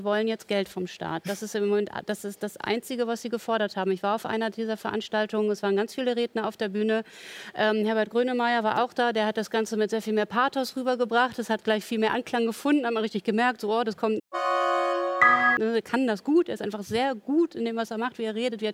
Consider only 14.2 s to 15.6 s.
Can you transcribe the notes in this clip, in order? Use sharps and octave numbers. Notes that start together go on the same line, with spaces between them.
F4 C#5 D#5 F#5
B3 D#6 G#6 B6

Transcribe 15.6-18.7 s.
ne, kann das gut. Er ist einfach sehr gut in dem, was er macht, wie er redet, wie er